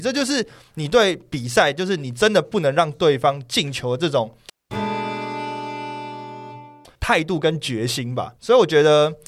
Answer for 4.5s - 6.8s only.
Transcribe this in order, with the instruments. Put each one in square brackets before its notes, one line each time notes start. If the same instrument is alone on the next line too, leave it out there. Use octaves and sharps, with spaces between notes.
[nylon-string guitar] B2 G#3 A3 [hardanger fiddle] D4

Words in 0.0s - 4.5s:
这就是你对比赛，就是你真的不能让对方进球的这种